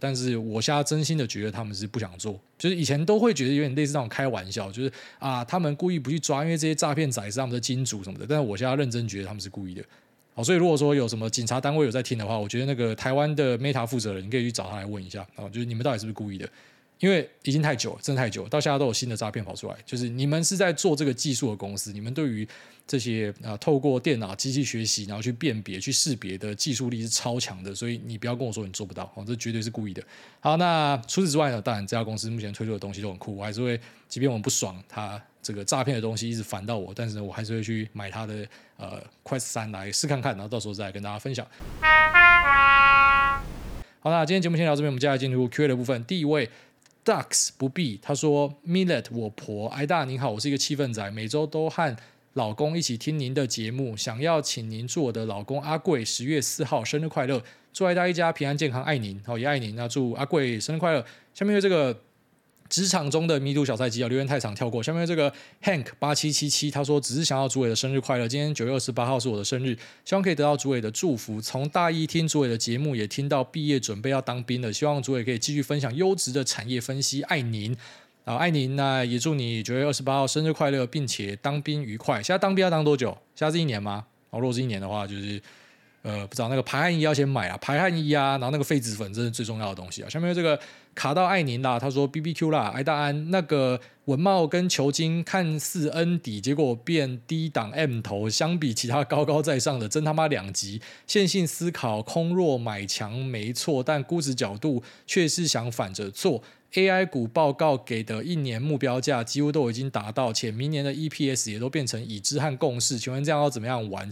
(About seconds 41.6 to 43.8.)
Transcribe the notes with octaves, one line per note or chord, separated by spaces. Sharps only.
D#4
F4
C#4